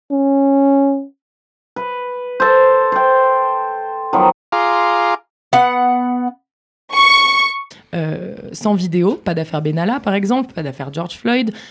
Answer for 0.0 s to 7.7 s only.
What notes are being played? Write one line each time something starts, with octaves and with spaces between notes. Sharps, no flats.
C#4
B4
A4 C5
C5 G5
D#3 F3 F#3 B3
F4 G#4 F5 A#5 C6 D6
B3 F#5
C#6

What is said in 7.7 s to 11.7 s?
euh, sans vidéo, pas d'affaire Benalla par exemple, pas d'affaire George Floyd,